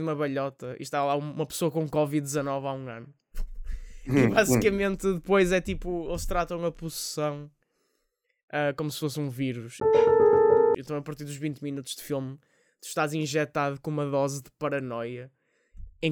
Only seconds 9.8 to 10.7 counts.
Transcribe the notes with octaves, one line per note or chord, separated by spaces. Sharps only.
A4
A#4
A4
G#4
A4
A#4